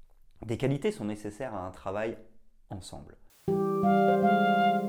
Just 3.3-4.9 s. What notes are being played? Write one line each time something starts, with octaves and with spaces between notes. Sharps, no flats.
E3 G3 G4
G3 F5
C5
G#3 F5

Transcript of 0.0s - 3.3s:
Des qualités sont nécessaires à un travail ensemble,